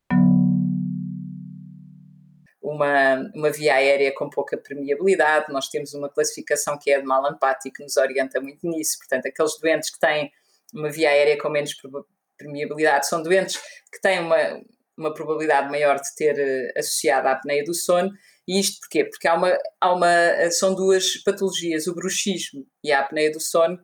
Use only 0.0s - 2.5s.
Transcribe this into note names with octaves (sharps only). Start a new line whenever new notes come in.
D3 F#3 B3